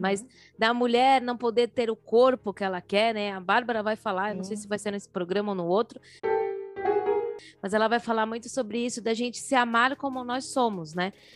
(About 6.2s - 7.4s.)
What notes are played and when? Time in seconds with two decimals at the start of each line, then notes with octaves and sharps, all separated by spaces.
6.23 G4 A4
6.76 G4
6.85 F#4 G#4
7.06 G#4 A#4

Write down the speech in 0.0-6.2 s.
mas da mulher não poder ter o corpo que ela quer, né? A Bárbara vai falar, não sei se vai ser nesse programa ou no outro,